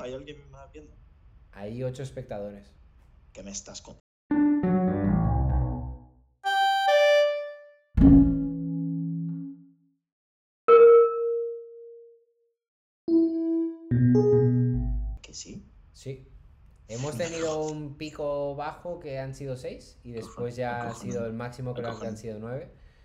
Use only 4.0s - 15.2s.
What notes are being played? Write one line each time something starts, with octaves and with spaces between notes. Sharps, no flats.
D4
F#3
G2
A1
C2
B1
G5
D5
E3 C#4
A#4
E4
B2
G#4
B2
G#1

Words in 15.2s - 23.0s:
¿Que sí? Sí. Hemos tenido un pico bajo que han sido seis. Y después ya ha sido el máximo, creo que han sido nueve.